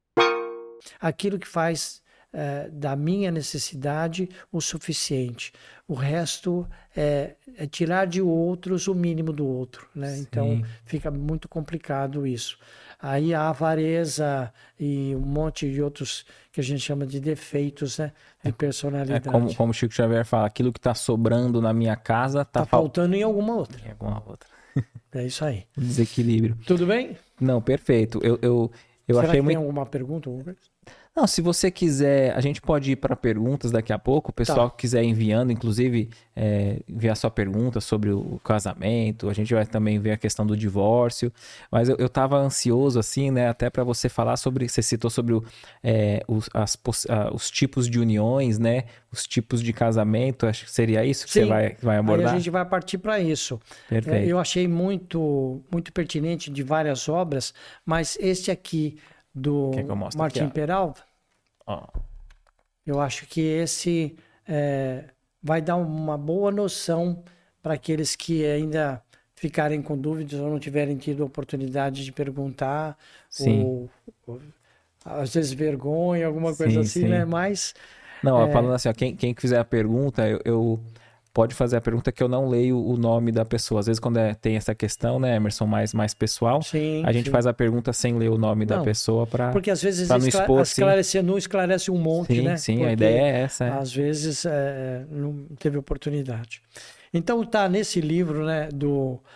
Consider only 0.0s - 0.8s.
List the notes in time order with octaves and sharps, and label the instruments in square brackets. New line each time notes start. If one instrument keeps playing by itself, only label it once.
[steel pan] F4 A#4 G5 C#6 D#6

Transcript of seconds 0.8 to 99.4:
aquilo que faz é, da minha necessidade o suficiente. O resto é, é, tirar de outros o mínimo do outro. Né? Então fica muito complicado isso. Aí a avareza e um monte de outros que a gente chama de defeitos né? de é, personalidade. É como, como o Chico Xavier fala, aquilo que está sobrando na minha casa está tá faltando em alguma outra. Em alguma outra. É isso aí. Desequilíbrio. Tudo bem? Não, perfeito. Eu, eu, eu Será achei que muito... tem alguma pergunta? Não, se você quiser, a gente pode ir para perguntas daqui a pouco. O pessoal tá. quiser enviando, inclusive, é, enviar sua pergunta sobre o casamento. A gente vai também ver a questão do divórcio. Mas eu, eu tava ansioso, assim, né? Até para você falar sobre. Você citou sobre o, é, os, as, os tipos de uniões, né? Os tipos de casamento. Acho que seria isso que Sim. você vai, vai abordar. Aí a gente vai partir para isso. Perfeito. É, eu achei muito, muito pertinente de várias obras, mas este aqui do Martin Peralta. Oh. Eu acho que esse é, vai dar uma boa noção para aqueles que ainda ficarem com dúvidas ou não tiverem tido oportunidade de perguntar, ou, ou, às vezes vergonha, alguma coisa sim, assim, sim. né? Mas. Não, é... falando assim, ó, quem, quem fizer a pergunta, eu, eu pode fazer a pergunta que eu não leio o nome da pessoa. Às vezes, quando é, tem essa questão, né, Emerson, mais, mais pessoal, sim, a gente sim. faz a pergunta sem ler o nome não, da pessoa para. Porque às vezes não expor, esclarecer não esclarece um monte, sim, né? Sim, Porque a ideia é essa. É. Às vezes é, não teve oportunidade. Então tá nesse livro, né, do